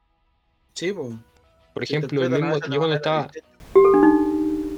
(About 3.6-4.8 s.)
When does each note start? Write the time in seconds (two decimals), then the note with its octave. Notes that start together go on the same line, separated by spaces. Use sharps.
3.76 G4
3.85 A4
3.94 D4
4.03 D#4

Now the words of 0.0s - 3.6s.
Sí, pues. Por ejemplo, el mismo, yo cuando estaba,